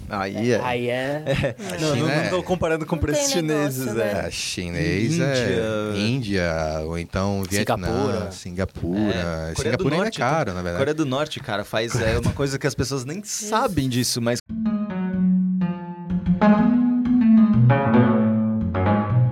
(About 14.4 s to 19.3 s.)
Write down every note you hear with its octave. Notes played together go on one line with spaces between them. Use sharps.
A3
G#3
F#3
F#3
F3
F3
F3
G#3
B3
B3
A3
G#3
B2
C#3
A2
B2
A2
F2
F#2
G#2
B2